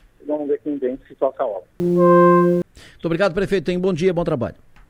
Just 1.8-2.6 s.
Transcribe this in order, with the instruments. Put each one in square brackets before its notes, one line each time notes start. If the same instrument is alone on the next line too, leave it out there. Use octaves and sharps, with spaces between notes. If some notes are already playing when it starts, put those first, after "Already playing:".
Already playing: [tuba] F3
[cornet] C5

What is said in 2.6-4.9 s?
Muito obrigado, prefeito. Tem bom dia, bom trabalho.